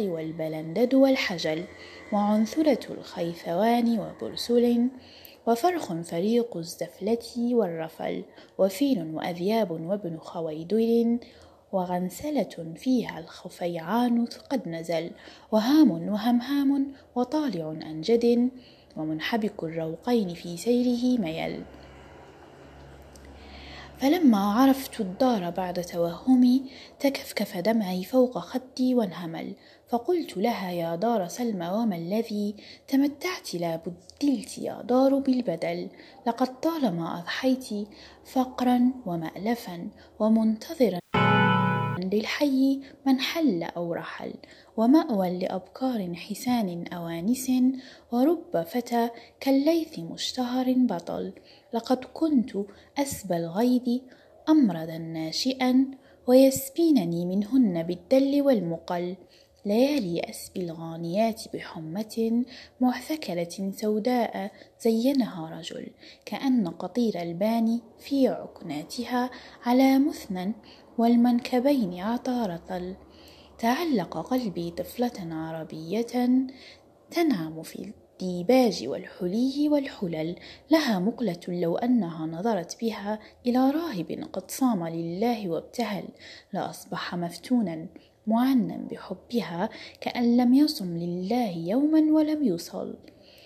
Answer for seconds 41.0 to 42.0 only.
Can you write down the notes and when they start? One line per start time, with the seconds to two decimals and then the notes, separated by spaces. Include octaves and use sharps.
41.14 A#2 D3 F#3 G#3 B3 A4 B4 C#7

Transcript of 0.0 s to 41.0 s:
والبلندد والحجل وعنثلة الخيثوان وبرسل وفرخ فريق الزفلة والرفل وفيل وأذياب وابن خويدل وغنسلة فيها الخفيعان قد نزل وهام وهمهام وطالع أنجد ومنحبك الروقين في سيره ميل. فلما عرفت الدار بعد توهمي تكفكف دمعي فوق خدي وانهمل فقلت لها يا دار سلمى وما الذي؟ تمتعت لا بدلت يا دار بالبدل. لقد طالما أضحيت فقرا ومألفا ومنتظرا